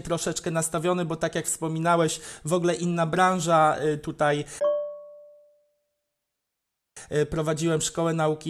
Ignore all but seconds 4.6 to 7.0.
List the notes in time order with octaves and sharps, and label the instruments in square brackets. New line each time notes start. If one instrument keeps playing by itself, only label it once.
[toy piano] D5 C#6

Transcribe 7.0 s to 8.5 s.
y, prowadziłem szkołę nauki